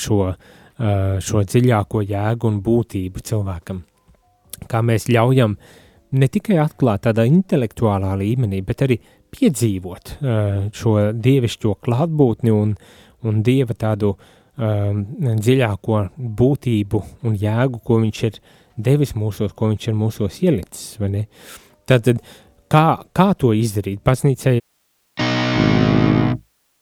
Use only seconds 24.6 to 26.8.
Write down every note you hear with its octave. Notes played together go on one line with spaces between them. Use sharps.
B2 D#4
G#1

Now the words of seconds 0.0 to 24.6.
šo, šo dziļāko jēgu un būtību cilvēkam, kā mēs ļaujam ne tikai atklāt tādā intelektuālā līmenī, bet arī piedzīvot šo dievišķo klātbūtni un, un dieva tādu uh, um, dziļāko būtību un jēgu, ko viņš ir devis mūsos, ko viņš ir mūsos ielicis. Tad, kā, kā to izdarīt? Baznīcai